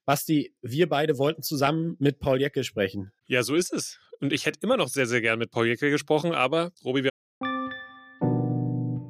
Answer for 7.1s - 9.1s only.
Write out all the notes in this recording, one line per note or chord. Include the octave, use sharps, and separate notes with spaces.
C4 D6 A6
A6
B2 D#3 F3 B3 D4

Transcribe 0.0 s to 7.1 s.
Basti, wir beide wollten zusammen mit Paul Jecke sprechen. Ja, so ist es. Und ich hätte immer noch sehr, sehr gern mit Paul Jecke gesprochen, aber Robi, wir